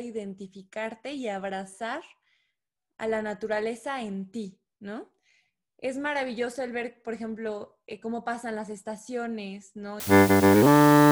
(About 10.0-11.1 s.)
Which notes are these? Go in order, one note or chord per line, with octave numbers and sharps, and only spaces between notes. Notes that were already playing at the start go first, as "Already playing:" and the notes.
G2
G2
G2
G#2
C3
D3